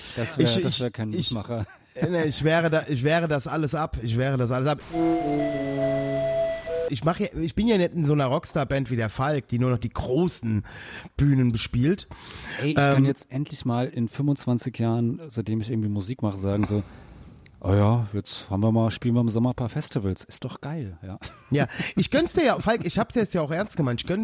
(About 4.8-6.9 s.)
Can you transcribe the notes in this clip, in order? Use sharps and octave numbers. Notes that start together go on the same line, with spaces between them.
E3 F5
D3
E5
C#3
E5
B4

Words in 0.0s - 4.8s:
das wäre ich- das wär kein ich- Mutmacher. Äh, nee, ich wäre da, ich wäre das alles ab. Ich wäre das alles ab.